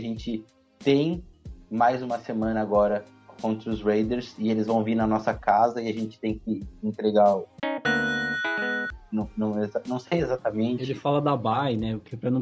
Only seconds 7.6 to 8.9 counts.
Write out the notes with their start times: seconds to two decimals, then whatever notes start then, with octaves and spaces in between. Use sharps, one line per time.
7.63 C#4 D#4
7.85 D2 A#3 B3 E6 F#6 A#6
8.44 E4 G#4
8.58 G#3 B3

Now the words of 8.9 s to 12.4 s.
não, não, não, sei exatamente. Ele fala da Bay, né? Para não